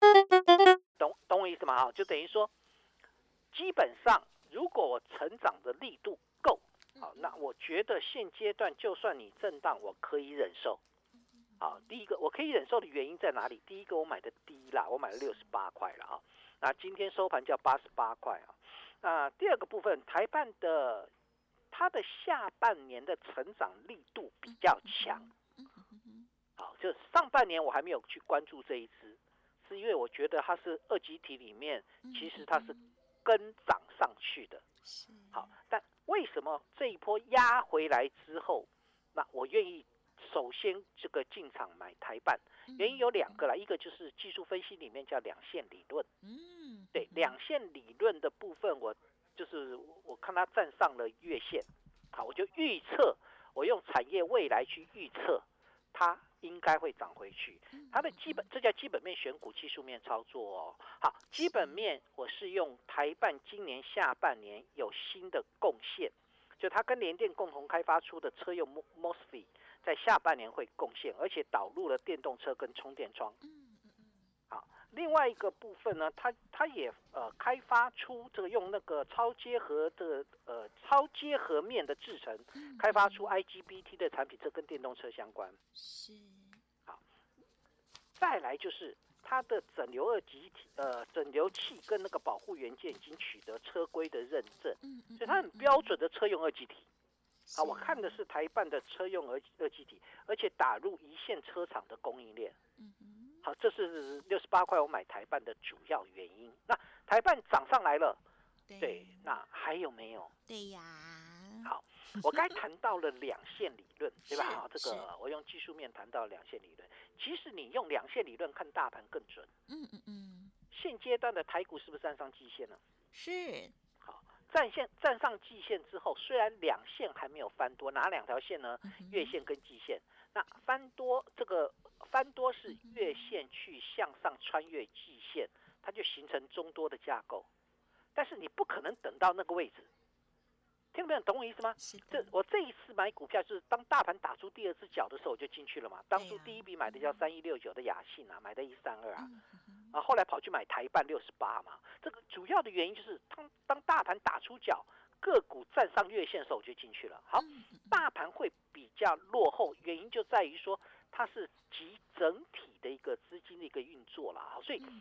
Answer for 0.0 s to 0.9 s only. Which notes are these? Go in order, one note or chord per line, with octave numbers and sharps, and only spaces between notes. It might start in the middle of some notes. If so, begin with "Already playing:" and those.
G#4
G4
F#4
F4
G4
F#4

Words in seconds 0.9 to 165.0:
懂懂我意思吗？哈，就等于说，基本上如果我成长的力度够。好，那我觉得现阶段就算你震荡，我可以忍受。好，第一个我可以忍受的原因在哪里？第一个我买的低啦，我买了六十八块了啊。那今天收盘叫八十八块啊。那第二个部分，台办的它的下半年的成长力度比较强。好，就上半年我还没有去关注这一支，是因为我觉得它是二级体里面，其实它是跟涨上去的。是。好，但。为什么这一波压回来之后，那我愿意首先这个进场买台办？原因有两个啦，一个就是技术分析里面叫两线理论。嗯，对，两线理论的部分，我就是我看它站上了月线，好，我就预测，我用产业未来去预测它。应该会涨回去，它的基本这叫基本面选股技术面操作哦。好，基本面我是用台办今年下半年有新的贡献，就它跟联电共同开发出的车用 mosfet 在下半年会贡献，而且导入了电动车跟充电桩。好，另外一个部分呢，它它也呃开发出这个用那个超结合的呃超结合面的制成，开发出 IGBT 的产品，这跟电动车相关。是。好，再来就是它的整流二极体呃整流器跟那个保护元件已经取得车规的认证，所以它很标准的车用二极体。好，我看的是台办的车用二二极体，而且打入一线车厂的供应链。嗯好，这是六十八块我买台办的主要原因。那台办涨上来了，对，那还有没有？对呀。好，我该谈到了两线理论， 对吧？好，这个我用技术面谈到两线理论。其实你用两线理论看大盘更准。嗯嗯嗯。现阶段的台股是不是站上季线了？是。好，站线站上季线之后，虽然两线还没有翻多，哪两条线呢？月线跟季线。那翻多这个。翻多是月线去向上穿越季线，它就形成中多的架构。但是你不可能等到那个位置，听懂没有？懂我意思吗？这我这一次买股票就是当大盘打出第二只脚的时候，我就进去了嘛。当初第一笔买的叫三一六九的雅信啊，买的一三二啊，啊后来跑去买台办六十八嘛。这个主要的原因就是当当大盘打出脚，个股站上月线的时候，我就进去了。好，大盘会比较落后，原因就在于说。它是集整体的一个资金的一个运作了所以